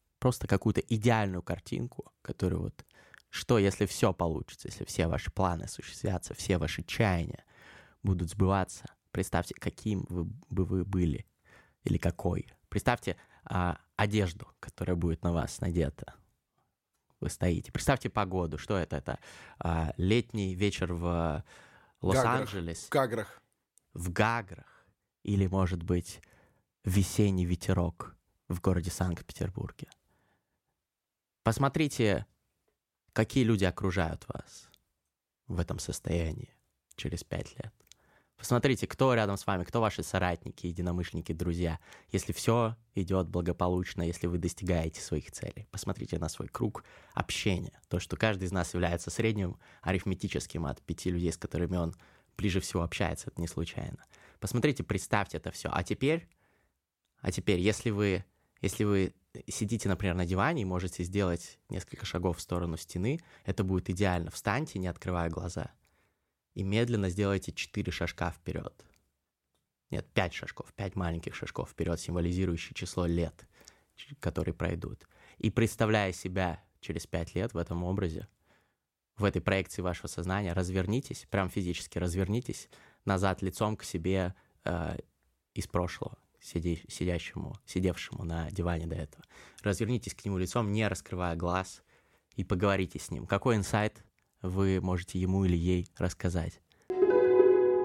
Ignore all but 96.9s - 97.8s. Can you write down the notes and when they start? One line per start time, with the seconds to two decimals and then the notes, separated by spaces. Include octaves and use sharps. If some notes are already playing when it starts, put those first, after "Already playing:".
Already playing: F#4
97.02 G#4
97.10 B4
97.24 F#4
97.39 G#4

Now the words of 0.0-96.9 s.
Просто какую-то идеальную картинку, которую вот... Что, если все получится, если все ваши планы осуществятся, все ваши чаяния будут сбываться? Представьте, каким вы, бы вы были или какой. Представьте а, одежду, которая будет на вас надета. Вы стоите. Представьте погоду. Что это? Это а, летний вечер в Лос-Анджелес, В Гаграх. в Гаграх, или, может быть, весенний ветерок в городе Санкт-Петербурге. Посмотрите, какие люди окружают вас в этом состоянии через пять лет. Посмотрите, кто рядом с вами, кто ваши соратники, единомышленники, друзья. Если все идет благополучно, если вы достигаете своих целей, посмотрите на свой круг общения. То, что каждый из нас является средним арифметическим от пяти людей, с которыми он ближе всего общается, это не случайно. Посмотрите, представьте это все. А теперь, а теперь, если вы, если вы сидите, например, на диване и можете сделать несколько шагов в сторону стены, это будет идеально. Встаньте, не открывая глаза– и медленно сделайте 4 шажка вперед. Нет, 5 шажков, 5 маленьких шажков вперед, символизирующие число лет, которые пройдут. И представляя себя через 5 лет в этом образе, в этой проекции вашего сознания, развернитесь, прям физически развернитесь назад лицом к себе э, из прошлого, сиди, сидящему, сидевшему на диване до этого. Развернитесь к нему лицом, не раскрывая глаз, и поговорите с ним. Какой инсайт вы можете ему или ей рассказать,